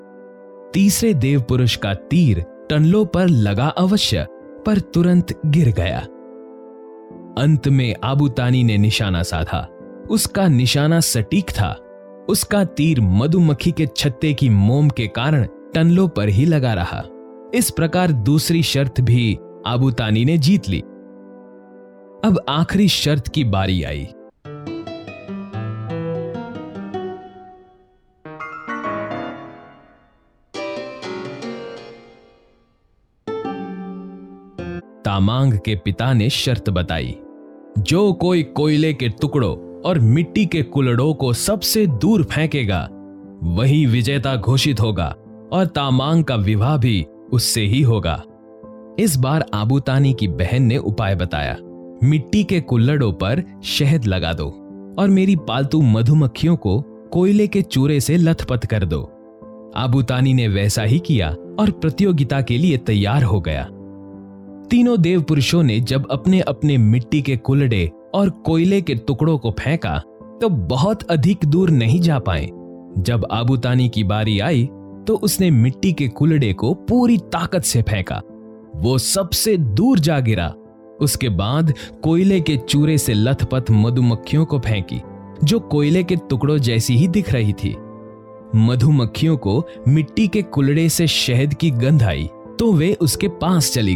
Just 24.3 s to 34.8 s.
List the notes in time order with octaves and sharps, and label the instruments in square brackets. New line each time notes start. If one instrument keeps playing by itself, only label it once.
[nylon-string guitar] D3
E4
E5
D#5
G3
A2
E3
F#4
A#3
D#4
G3
F#4
[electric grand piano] D#3
C#6 D#6 F6 C7
E6
A#3 D4 C#6 F#6 A#6 B6
A1 F#2 G#3 E4 D#5 C#6
G#1 C#3 B3 D4 E4 F5
[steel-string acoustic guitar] E4 G4 A#4 D5 D#5
C4
A2 F#3 G#3 C#4
C#3 D4
F#2 A#3 C4
F4 G#4
[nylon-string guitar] A4
[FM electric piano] F#3 G3 C#4 [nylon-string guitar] G4
[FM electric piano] E2 [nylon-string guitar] F3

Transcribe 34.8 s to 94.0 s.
तामांग के पिता ने शर्त बताई। जो कोई कोयले के टुकड़ों और मिट्टी के कुलड़ों को सबसे दूर फेंकेगा वही विजेता घोषित होगा और तामांग का विवाह भी उससे ही होगा। इस बार आबूतानी की बहन ने उपाय बताया। मिट्टी के कुल्लड़ों पर शहद लगा दो और मेरी पालतू मधुमक्खियों को कोयले के चूरे से लथपथ कर दो। आबूतानी ने वैसा ही किया और प्रतियोगिता के लिए तैयार हो गया। तीनों देव पुरुषों ने जब अपने अपने मिट्टी के कुलड़े और कोयले के टुकड़ों को फेंका तो बहुत अधिक दूर नहीं जा पाए। जब आबूतानी की बारी आई तो उसने मिट्टी के कुलड़े को पूरी ताकत से फेंका। वो सबसे दूर जा गिरा। उसके बाद कोयले के चूरे से लथपथ मधुमक्खियों को फेंकी, जो कोयले के टुकड़ों जैसी ही दिख रही थी। मधुमक्खियों को मिट्टी के कुलड़े से शहद की गंध आई तो वे उसके पास चली